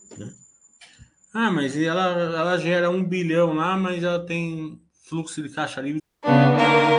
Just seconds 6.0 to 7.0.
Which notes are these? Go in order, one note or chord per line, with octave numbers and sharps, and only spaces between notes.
C#3 B3 D4
D3 D#3 A#3 A#4